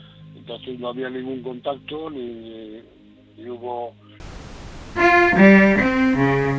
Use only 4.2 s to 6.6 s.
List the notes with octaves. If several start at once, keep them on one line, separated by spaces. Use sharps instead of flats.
F4
G3
C4
C#3